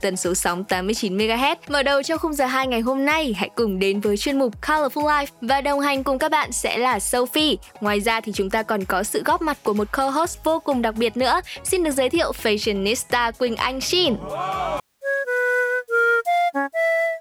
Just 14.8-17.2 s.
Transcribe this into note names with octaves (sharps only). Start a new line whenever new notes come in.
C#5
B4
A#4
F5
C#4
E5